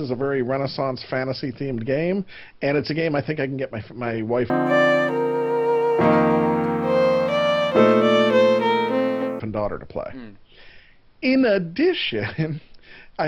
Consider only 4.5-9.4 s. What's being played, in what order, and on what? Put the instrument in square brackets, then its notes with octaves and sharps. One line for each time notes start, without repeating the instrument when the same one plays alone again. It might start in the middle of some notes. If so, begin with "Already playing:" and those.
Already playing: [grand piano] D3 F3 C4 D#4
[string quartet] D5
A#4
[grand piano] F2 D#3 A#3 D#4
[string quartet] C5
D5
[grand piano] A#2 A3 D#4 A4 [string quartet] C5
[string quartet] D5
C5
A#4
C4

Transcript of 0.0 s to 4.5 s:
is a very Renaissance fantasy themed game, and it's a game I think I can get my my wife